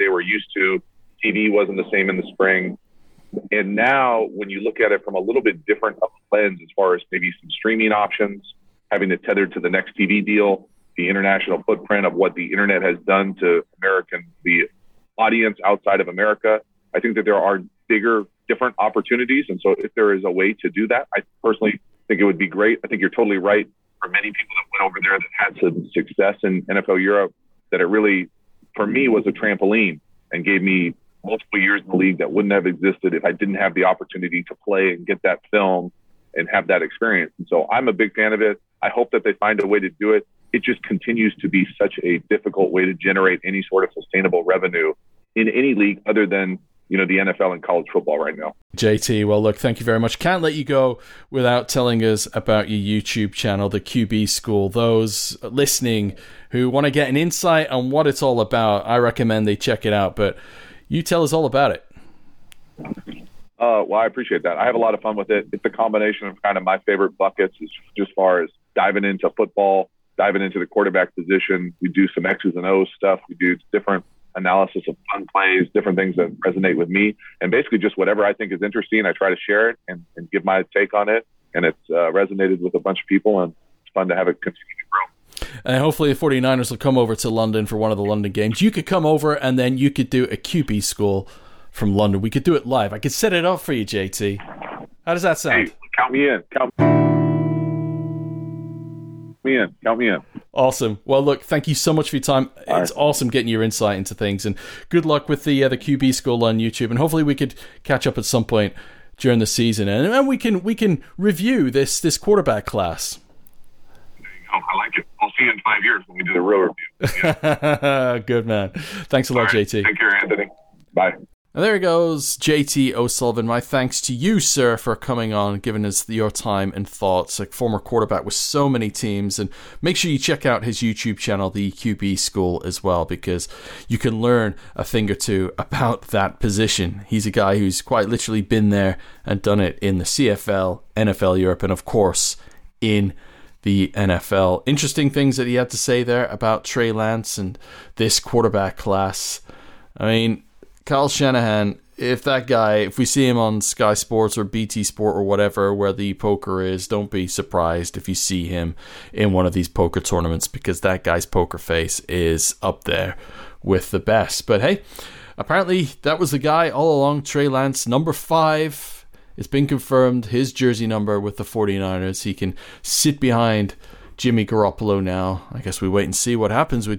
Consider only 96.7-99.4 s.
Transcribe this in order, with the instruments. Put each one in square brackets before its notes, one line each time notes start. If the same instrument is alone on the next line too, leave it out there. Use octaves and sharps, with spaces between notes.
[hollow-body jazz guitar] A#2 D#3 D4 E4 F#4